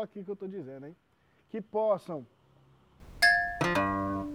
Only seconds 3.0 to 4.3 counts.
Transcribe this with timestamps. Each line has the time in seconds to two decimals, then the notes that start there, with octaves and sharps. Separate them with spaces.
3.22 F5 G#6 A6
3.61 E3 F3
3.75 G2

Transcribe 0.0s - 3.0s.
aqui que eu estou dizendo, hein? Que possam